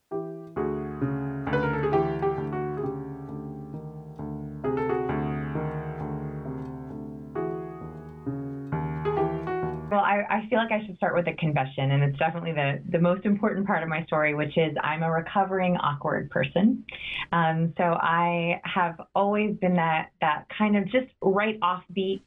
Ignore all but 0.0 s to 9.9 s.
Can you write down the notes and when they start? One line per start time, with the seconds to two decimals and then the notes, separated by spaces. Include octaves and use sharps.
0.11 E3 G4
0.56 D2 F#4 G#4
1.01 C#3
1.47 D2
1.53 B4
1.63 A#4
1.73 A4
1.83 G#4
1.92 E3 G4
2.22 G4
2.38 D2
2.53 F#4
2.77 G#4
2.83 C#3 G4
3.29 D2
3.74 D#3
4.19 D2
4.64 C3 G#4
4.77 A4
4.89 F#4 G#4
5.09 D2
5.55 D#3
6.00 D2
6.45 C3
6.90 D2
7.35 E3 F#4 G#4
7.81 D#2
8.26 C#3
8.72 D#2
9.05 G#4
9.17 E3 G4
9.47 F#4
9.62 D#2